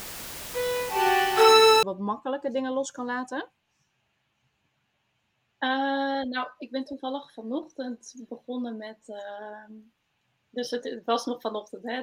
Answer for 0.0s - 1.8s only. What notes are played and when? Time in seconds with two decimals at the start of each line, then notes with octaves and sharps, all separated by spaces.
0.54 B4
0.90 F#4 G4 A5
1.37 A4 E6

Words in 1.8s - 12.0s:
wat makkelijker dingen los kan laten? Uh, nou, ik ben toevallig vanochtend begonnen met. Uh, dus het, het, was nog vanochtend, hè?